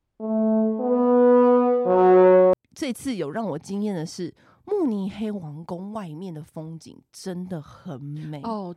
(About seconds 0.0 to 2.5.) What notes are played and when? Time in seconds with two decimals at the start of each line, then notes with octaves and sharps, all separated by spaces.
0.20 A3
0.80 B3
1.86 F#3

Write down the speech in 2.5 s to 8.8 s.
这次有让我惊艳的是，慕尼黑王宫外面的风景真的很美哦。